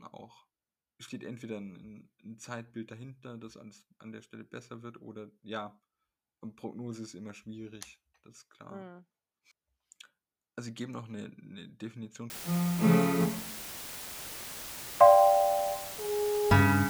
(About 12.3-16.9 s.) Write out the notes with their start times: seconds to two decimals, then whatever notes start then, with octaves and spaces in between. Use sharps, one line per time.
12.45 F3
12.79 C#3 F3 A3
15.00 D5 F5 G5 C6
16.00 G#4
16.51 G2 C#3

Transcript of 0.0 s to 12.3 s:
auch steht entweder ein, ein Zeitbild dahinter, das alles an der Stelle besser wird, oder ja, Prognose ist immer schwierig, das ist klar. Mhm. Also sie geben noch eine, eine, Definition